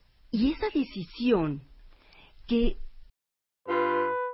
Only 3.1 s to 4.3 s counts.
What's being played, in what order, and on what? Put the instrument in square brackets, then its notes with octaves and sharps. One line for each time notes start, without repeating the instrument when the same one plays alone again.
[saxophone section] G2 F4 [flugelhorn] B4